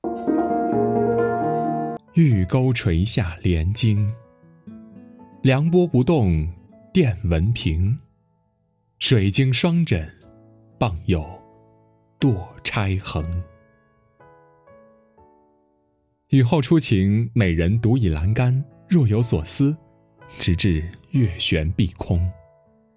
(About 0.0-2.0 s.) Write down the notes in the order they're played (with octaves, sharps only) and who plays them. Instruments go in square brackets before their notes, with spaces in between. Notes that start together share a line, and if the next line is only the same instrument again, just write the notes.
[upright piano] A#3 [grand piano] F4
[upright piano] A#3 [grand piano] D#4
[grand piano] F4
[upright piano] A#3
[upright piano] A#2 [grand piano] G#4
[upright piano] A#3 [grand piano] G#4
[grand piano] A#4
[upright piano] F4
D#3
D#3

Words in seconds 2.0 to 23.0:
玉钩垂下连经。凉波不动电蚊平，水晶双枕傍有堕钗横。雨后初晴，美人独倚栏杆，若有所思，直至月悬碧空。